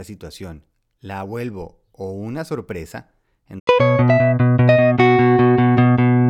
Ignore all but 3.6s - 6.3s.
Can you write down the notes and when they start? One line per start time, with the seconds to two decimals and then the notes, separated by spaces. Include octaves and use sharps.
3.69 B4
3.80 B2 C#5
3.99 B2
4.10 E5
4.20 B2
4.40 B2
4.59 B2
4.69 D#5
4.79 B2
4.99 B2 F#4
5.19 B2
5.39 B2
5.58 B2
5.78 B2
5.98 B2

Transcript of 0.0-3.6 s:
situación. La vuelvo o una sorpresa en